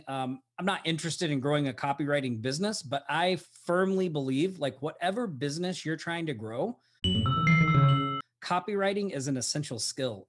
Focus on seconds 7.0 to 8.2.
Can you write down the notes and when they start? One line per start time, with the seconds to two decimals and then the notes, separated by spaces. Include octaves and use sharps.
7.04 F#2 F#7
7.15 A2
7.25 C3 E6
7.36 D#3
7.47 E3 C7
7.61 D#3
7.68 E6
7.74 C#3
7.89 F#7